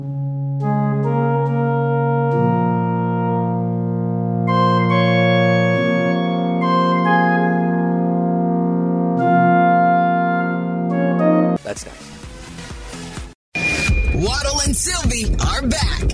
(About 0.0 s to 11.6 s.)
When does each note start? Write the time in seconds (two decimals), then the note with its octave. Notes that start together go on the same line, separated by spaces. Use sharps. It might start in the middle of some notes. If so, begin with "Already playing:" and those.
Already playing: C#3
0.62 G#3 G#4
1.04 A#3 A#4
1.47 A#3 A#4
2.33 A#2 F3 A#3
4.48 C5 C6
4.90 C#5 C#6
5.76 C3 F3 A#3
6.62 C5 C6
7.05 G#4 G#5
9.19 C3 F3 A#3 F4 F5
10.91 C#4 C#5
11.20 D#4 D#5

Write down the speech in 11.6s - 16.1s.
That's nice. Waddle and Silvy are back.